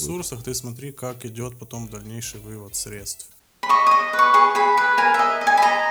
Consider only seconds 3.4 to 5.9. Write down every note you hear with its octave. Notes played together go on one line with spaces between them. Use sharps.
B5
D#5 C#6
D#5 D#6
B4
C#6
G#4 C#6
G#4 B5
B4 B5
A#4 G#5
D#5 E5
D#5
G#5
B5
D#5 A#5